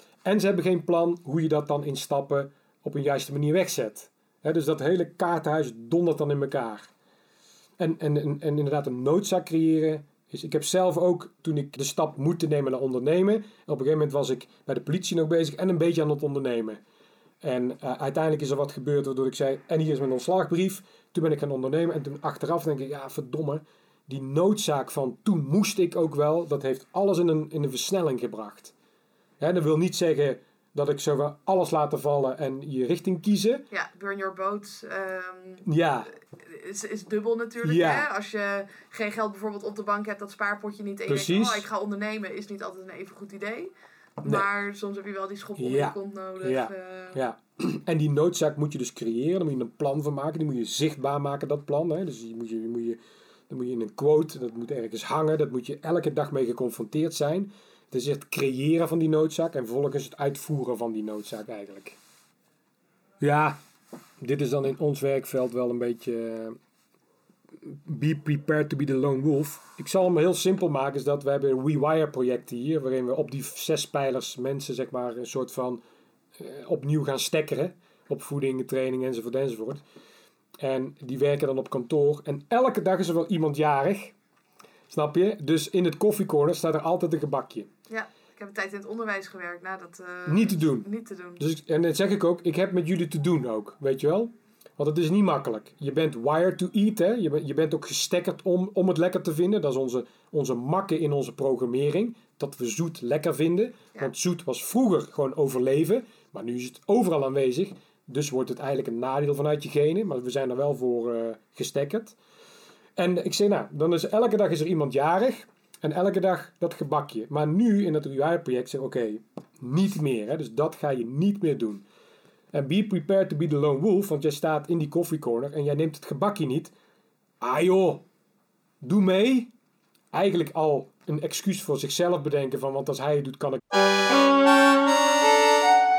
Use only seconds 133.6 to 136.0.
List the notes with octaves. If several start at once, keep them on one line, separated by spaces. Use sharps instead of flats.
G3 B4 D5 G#5
C#4
G5 A5
D4 A#5
A4
F#5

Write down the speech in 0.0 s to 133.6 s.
En ze hebben geen plan hoe je dat dan in stappen op een juiste manier wegzet. Dus dat hele kaartenhuis dondert dan in elkaar. En, en, en, en inderdaad een noodzaak creëren. Is, ik heb zelf ook, toen ik de stap moeten nemen naar ondernemen. Op een gegeven moment was ik bij de politie nog bezig en een beetje aan het ondernemen. En eh, uiteindelijk is er wat gebeurd waardoor ik zei, en hier is mijn ontslagbrief. Toen ben ik gaan ondernemen en toen achteraf denk ik, ja verdomme, die noodzaak van toen moest ik ook wel, dat heeft alles in een, in een versnelling gebracht. Dat wil niet zeggen dat ik zo van alles laten vallen en je richting kiezen. Ja, burn your boat ehm, Ja, is, is dubbel natuurlijk. Ja. Hè? Als je geen geld bijvoorbeeld op de bank hebt, dat spaarpotje niet. En je Precies. denkt, oh, ik ga ondernemen, is niet altijd een even goed idee. Maar soms heb je wel die schop onder Ja. je kont nodig. Ja. eh. ja. En die noodzaak moet je dus creëren. Daar moet je een plan van maken. Die moet je zichtbaar maken, dat plan. Hè. Dus die moet je, die moet je, dan moet je in een quote, dat moet ergens hangen. Dat moet je elke dag mee geconfronteerd zijn. Is het creëren van die noodzaak en vervolgens het uitvoeren van die noodzaak eigenlijk. Ja, dit is dan in ons werkveld wel een beetje... eh, Be prepared to be the lone wolf. Ik zal hem heel simpel maken. Is dat we hebben een WeWire projecten hier. Waarin we op die zes pijlers mensen zeg maar een soort van eh, opnieuw gaan stekkeren. Opvoeding, training enzovoort enzovoort. En die werken dan op kantoor. En elke dag is er wel iemand jarig. Snap je? Dus in het koffiecorner staat er altijd een gebakje. Ja, ik heb een tijd in het onderwijs gewerkt. Nou, dat, eh, Niet te doen. Niet te doen. Dus en dat zeg ik ook, ik heb met jullie te doen ook, weet je wel? Want het is niet makkelijk. Je bent wired to eat, hè? Je, bent, je bent ook gestekkerd om, om het lekker te vinden. Dat is onze, onze makke in onze programmering. Dat we zoet lekker vinden. Ja. Want zoet was vroeger gewoon overleven. Maar nu is het overal aanwezig. Dus wordt het eigenlijk een nadeel vanuit je genen. Maar we zijn er wel voor eh gestekkerd. En ik zeg nou, dan is elke dag is er iemand jarig. En elke dag dat gebakje. Maar nu in het UI-project zeg ik, oké, niet meer. Hè? Dus dat ga je niet meer doen. En be prepared to be the lone wolf. Want jij staat in die koffiecorner en jij neemt het gebakje niet. Ah joh, doe mee. Eigenlijk al een excuus voor zichzelf bedenken van, want als hij het doet, kan ik